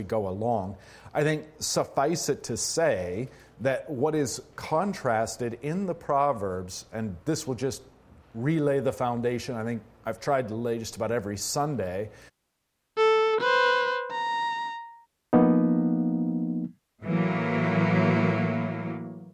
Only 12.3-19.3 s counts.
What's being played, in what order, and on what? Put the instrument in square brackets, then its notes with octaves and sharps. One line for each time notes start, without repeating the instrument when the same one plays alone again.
[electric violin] A4
B4 C5
A#5
[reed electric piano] F3 A#3 B3 D#4
[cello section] A2 E3 F#3 A#3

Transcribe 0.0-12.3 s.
go along. I think suffice it to say that what is contrasted in the Proverbs, and this will just relay the foundation I think I've tried to lay just about every Sunday.